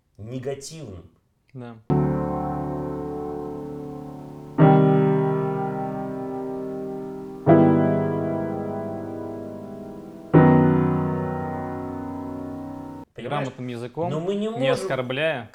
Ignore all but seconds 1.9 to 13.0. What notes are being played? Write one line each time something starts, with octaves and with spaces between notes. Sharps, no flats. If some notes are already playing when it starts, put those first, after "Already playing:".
Already playing: D2 D3 F#3 A3 C4
C3 D#3 G3
G#2 D#3 G3 B3 E4
F#2 D#3 F#3 B3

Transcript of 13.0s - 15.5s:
Понимаешь? Грамотным языком, Но мы не не, можем- оскорбляя.